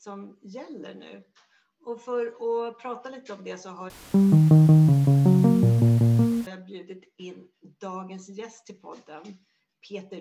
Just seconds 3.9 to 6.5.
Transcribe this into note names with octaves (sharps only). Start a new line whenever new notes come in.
G3
D#3
D#3
D#3
C#3
C#3
F#3
A#3
A#2
A#2
A#2
A#3